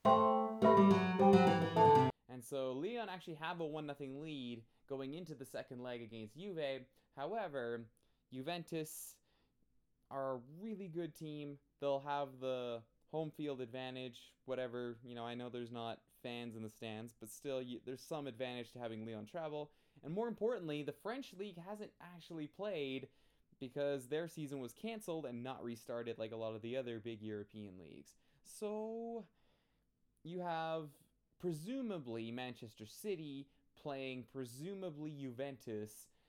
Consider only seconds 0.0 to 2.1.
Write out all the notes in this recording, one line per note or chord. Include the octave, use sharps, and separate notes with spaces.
A3 C5 E5 G5 C6
A3 G4 B4 E5 B5
G3
F#3
G3 G4 C5 G5
F#3
E3
E3
E3 A4 E5 A5
D3
C3